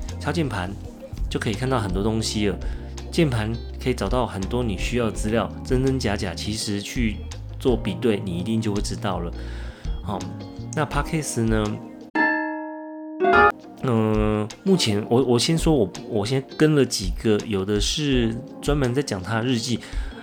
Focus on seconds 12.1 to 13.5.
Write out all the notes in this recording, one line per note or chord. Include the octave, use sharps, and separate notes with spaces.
D#4 A5
F#4 F5
G#4 D5 F6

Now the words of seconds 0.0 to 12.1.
敲键盘，就可以看到很多东西了。键盘可以找到很多你需要的资料，真真假假，其实去做比对，你一定就会知道了。好，那 Parkes 呢？